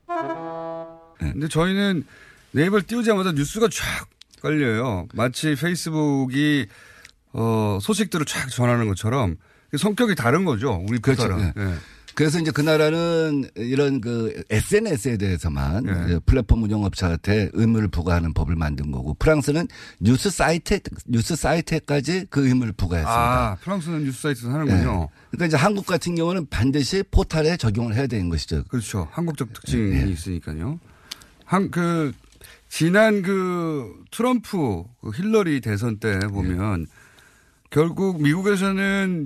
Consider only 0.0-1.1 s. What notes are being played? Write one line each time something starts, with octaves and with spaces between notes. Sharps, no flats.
F4
E4
C#3
E4
E3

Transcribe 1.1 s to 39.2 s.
네. 근데 저희는 네이버를 띄우자마자 뉴스가 쫙 깔려요. 마치 페이스북이 어 소식들을 쫙 전하는 것처럼 성격이 다른 거죠. 우리 그렇죠. 포탈은. 네. 예. 그래서 이제 그 나라는 이런 그 SNS에 대해서만 네. 플랫폼 운영업체한테 의무를 부과하는 법을 만든 거고 프랑스는 뉴스 사이트 뉴스 사이트까지 그 의무를 부과했습니다. 아, 프랑스는 뉴스 사이트에서 하는군요. 네. 그러니까 이제 한국 같은 경우는 반드시 포탈에 적용을 해야 되는 것이죠. 그렇죠. 한국적 특징이 있으니까요. 한, 그, 지난 그 트럼프 그 힐러리 대선 때 보면 결국 미국에서는